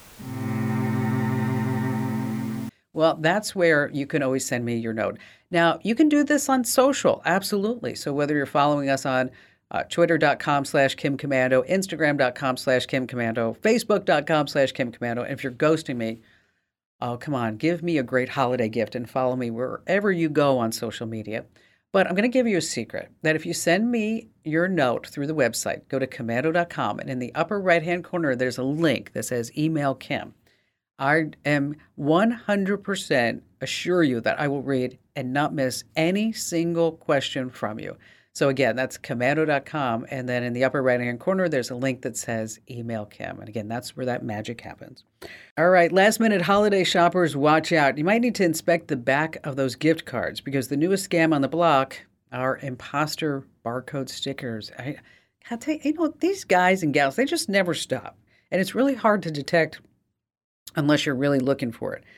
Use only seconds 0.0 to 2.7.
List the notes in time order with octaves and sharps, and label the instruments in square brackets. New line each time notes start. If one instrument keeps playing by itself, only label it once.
[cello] A2 C3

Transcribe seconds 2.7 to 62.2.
Well, that's where you can always send me your note. Now, you can do this on social, absolutely. So whether you're following us on uh, twitter.com slash Kim Komando, Instagram.com slash Kim Komando, Facebook.com slash Kim Komando. And if you're ghosting me, oh, come on, give me a great holiday gift and follow me wherever you go on social media. But I'm going to give you a secret that if you send me your note through the website, go to komando.com and in the upper right hand corner, there's a link that says email Kim. I am 100% assure you that I will read and not miss any single question from you. So again, that's komando.com. And then in the upper right hand corner, there's a link that says email Kim. And again, that's where that magic happens. All right, last minute holiday shoppers, watch out. You might need to inspect the back of those gift cards because the newest scam on the block are imposter barcode stickers. I, I tell you, you know, these guys and gals, they just never stop. And it's really hard to detect unless you're really looking for it.